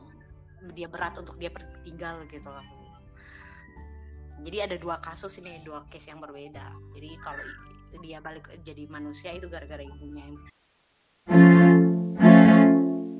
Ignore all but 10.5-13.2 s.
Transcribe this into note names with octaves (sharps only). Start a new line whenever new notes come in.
F3 A3 C#4 F4
F3 A3 C#4 F4